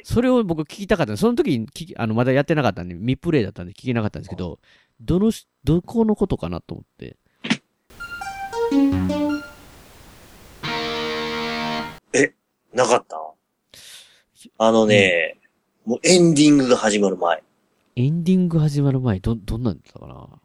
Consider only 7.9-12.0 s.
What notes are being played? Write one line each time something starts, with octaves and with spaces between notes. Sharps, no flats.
F6
G5
A#4
C#4
F#2
D4
F6
D#3 A#3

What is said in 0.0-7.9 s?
それを僕聞きたかった。その時に聞き、あの、まだやってなかったんで、未プレイだったんで聞けなかったんですけど、どのし、どこのことかなと思って。